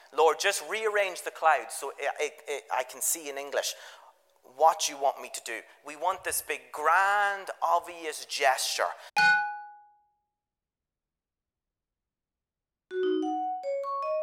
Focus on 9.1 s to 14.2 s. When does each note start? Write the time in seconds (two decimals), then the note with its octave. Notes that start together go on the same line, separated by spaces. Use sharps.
9.17 G#5 F#6
12.91 F#4
13.03 D#4
13.22 F#5
13.63 C#5
13.84 C#6
14.03 D#5